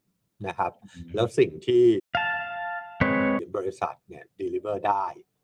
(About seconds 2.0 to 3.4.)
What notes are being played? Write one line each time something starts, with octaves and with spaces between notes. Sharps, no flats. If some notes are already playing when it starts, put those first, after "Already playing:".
F5 A5
G#3 C4 B4 C#5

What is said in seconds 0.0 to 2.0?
นะครับแล้วสิ่งที่